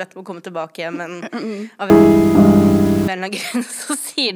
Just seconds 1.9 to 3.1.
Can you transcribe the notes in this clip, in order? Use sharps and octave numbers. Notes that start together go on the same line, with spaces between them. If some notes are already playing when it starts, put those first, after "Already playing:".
Already playing: G2 E3 G#3 E4 G#4
G2 E3 G#3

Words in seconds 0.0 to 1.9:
bedt om å komme tilbake igjen, men av